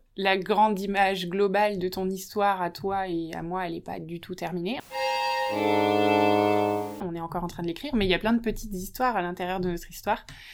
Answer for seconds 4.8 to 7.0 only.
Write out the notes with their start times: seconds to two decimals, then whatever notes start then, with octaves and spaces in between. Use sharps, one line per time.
4.92 C5 G#5 A#5
5.51 G#2 D4 A4